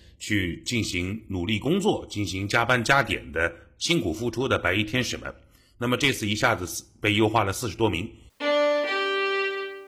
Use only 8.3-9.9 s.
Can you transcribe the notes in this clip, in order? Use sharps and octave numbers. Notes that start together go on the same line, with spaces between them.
D4
G4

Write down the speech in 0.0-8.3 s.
去进行努力工作、进行加班加点的辛苦付出的白衣天使们，那么这次一下子被优化了四十多名，